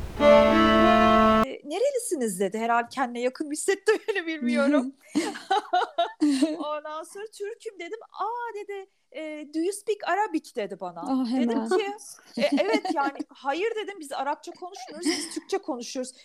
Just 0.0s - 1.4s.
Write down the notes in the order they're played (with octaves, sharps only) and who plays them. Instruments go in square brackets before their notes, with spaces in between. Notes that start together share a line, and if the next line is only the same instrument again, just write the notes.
[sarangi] A3 [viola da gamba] D4
[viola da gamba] E4
F4